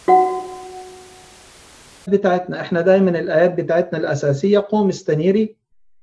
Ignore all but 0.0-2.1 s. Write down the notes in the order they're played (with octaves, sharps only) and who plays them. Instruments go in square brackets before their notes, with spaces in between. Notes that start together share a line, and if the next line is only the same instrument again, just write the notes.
[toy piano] F#4 F#5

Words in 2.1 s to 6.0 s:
بتاعتنا. إحنا دايما الآيات بتاعتنا الأساسية قوم استنيري.